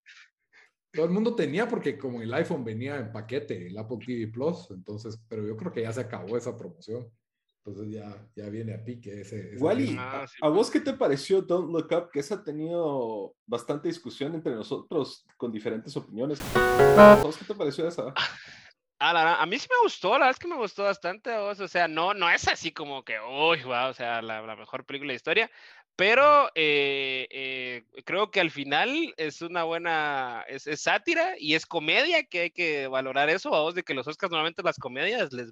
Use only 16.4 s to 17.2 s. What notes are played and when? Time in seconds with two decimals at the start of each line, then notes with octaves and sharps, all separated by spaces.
16.55 B3 F#4
16.79 C#3
16.97 G#3 A4 G5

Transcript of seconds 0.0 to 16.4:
todo el mundo tenía porque como el iPhone venía en paquete, el Apple TV Plus, entonces, pero yo creo que ya se acabó esa promoción. Entonces ya, ya viene a pique ese. ese Wally, ah, sí. ¿a vos qué te pareció Don't Look Up? Que esa ha tenido bastante discusión entre nosotros con diferentes opiniones.